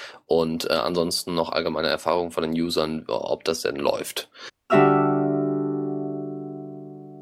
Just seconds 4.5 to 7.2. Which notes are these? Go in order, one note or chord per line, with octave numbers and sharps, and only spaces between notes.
D3 G3 F#4 E5 E6 F6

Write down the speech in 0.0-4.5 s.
und äh, ansonsten noch allgemeine Erfahrungen von den Usern, ob das denn läuft.